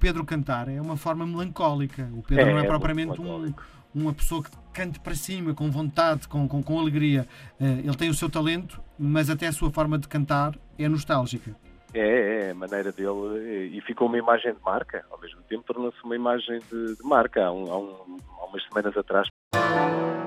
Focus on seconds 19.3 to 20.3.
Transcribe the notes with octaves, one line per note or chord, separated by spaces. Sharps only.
A2 E3 F4 D5
D3 F#3 D4
A#2 F#3